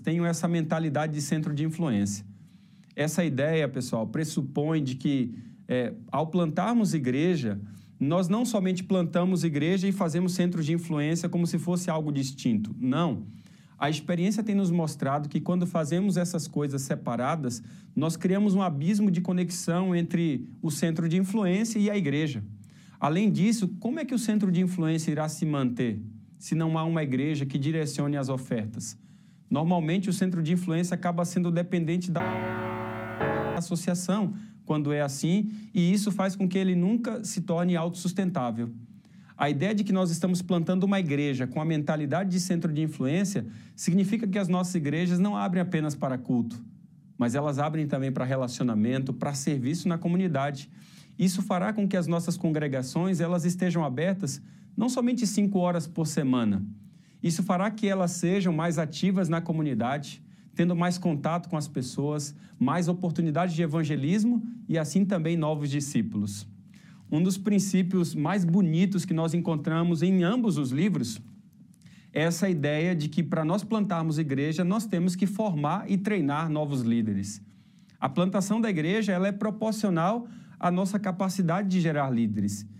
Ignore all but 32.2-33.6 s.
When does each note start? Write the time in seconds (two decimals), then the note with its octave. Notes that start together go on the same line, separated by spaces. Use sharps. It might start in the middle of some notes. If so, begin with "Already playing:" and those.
Already playing: B1 A2 F#3
33.20 F#1 F#2 E3 A3 D#4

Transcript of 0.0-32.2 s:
tenham essa mentalidade de centro de influência. Essa ideia, pessoal, pressupõe de que é, ao plantarmos igreja, nós não somente plantamos igreja e fazemos centros de influência como se fosse algo distinto. Não. A experiência tem nos mostrado que quando fazemos essas coisas separadas, nós criamos um abismo de conexão entre o centro de influência e a igreja. Além disso, como é que o centro de influência irá se manter se não há uma igreja que direcione as ofertas? Normalmente, o centro de influência acaba sendo dependente da